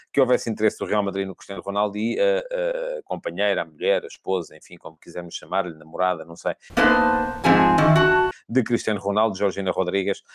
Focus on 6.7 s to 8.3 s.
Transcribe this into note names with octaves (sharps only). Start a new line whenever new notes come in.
A#3 B3 D#4 B4 C5 A5
G#2 F3 C4 G#4 G#5 A5
D#3 E3
F#4 A5